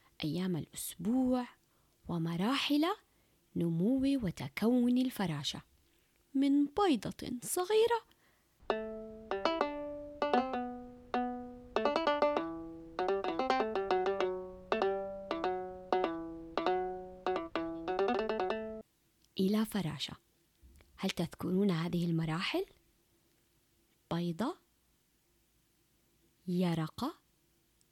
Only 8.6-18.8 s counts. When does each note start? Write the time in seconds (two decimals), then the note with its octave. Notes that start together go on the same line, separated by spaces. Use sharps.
8.70 A3
9.31 G3
9.45 E4
9.61 D4
10.22 D4
10.33 B3
10.38 C4
10.53 B3
11.14 B3
11.76 A3
11.85 D4
11.96 E4
12.07 D4
12.22 D4
12.37 E3
12.99 F#3
13.08 G3
13.24 F#3
13.28 E3
13.39 C4
13.50 C4
13.60 A3
13.75 G3
13.91 F#3
14.06 G3
14.20 F#3
14.72 A3
14.82 G3
15.31 E3
15.44 F#3
15.92 F#3
16.04 E3
16.57 E3
16.66 F#3
17.26 F#3
17.36 E3
17.55 E3
17.88 F#3
17.99 G3
18.08 B3
18.14 G3
18.19 A3
18.29 A3
18.40 F#3
18.50 A3